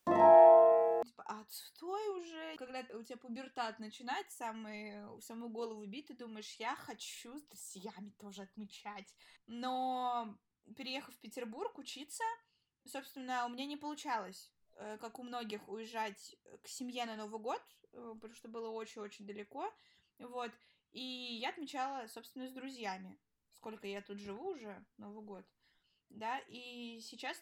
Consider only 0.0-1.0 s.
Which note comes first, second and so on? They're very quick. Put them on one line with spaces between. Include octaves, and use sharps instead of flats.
F4 E5 A#4 G#5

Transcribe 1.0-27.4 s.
типа, отстой уже. Когда у тебя пубертат начинает, самый, в самую голову бить, ты думаешь, я хочу с друзьями тоже отмечать. Но переехав в Петербург учиться, собственно, у меня не получалось э, как у многих, уезжать к семье на Новый год, э, потому что было очень-очень далеко, вот, и я отмечала, собственно, с друзьями, сколько я тут живу уже, Новый год, да, и сейчас